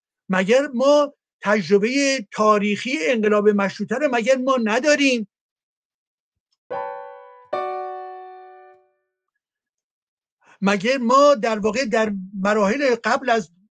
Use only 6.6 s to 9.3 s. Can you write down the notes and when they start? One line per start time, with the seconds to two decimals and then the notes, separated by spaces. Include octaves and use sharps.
6.71 B4 C#5 G5 A5 B5
7.53 F#4 D5 C#6 D6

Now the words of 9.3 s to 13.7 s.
مگر ما در واقع در مراحل قبل از